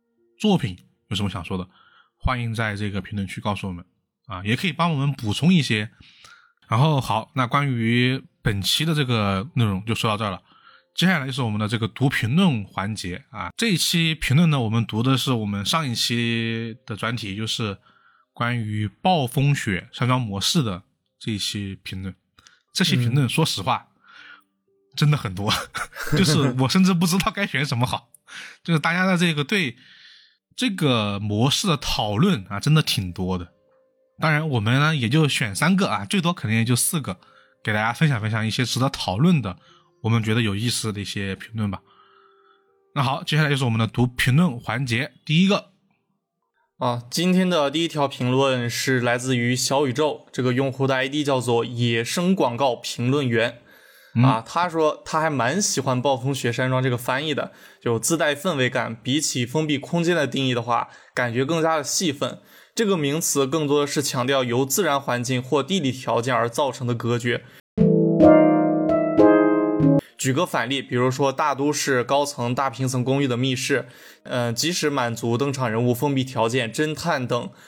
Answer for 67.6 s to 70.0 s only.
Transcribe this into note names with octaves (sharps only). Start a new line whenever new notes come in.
E3 G3 A3
D#4 F4 C5 D5 F5
E5
D#4 E4 G#4 C5
D#3 C#4